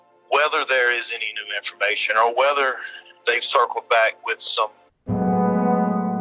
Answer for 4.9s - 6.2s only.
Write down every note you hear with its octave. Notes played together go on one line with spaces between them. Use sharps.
A2 F#3 G#3 A3 B3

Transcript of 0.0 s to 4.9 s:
whether there is any new information or whether they've circled back with some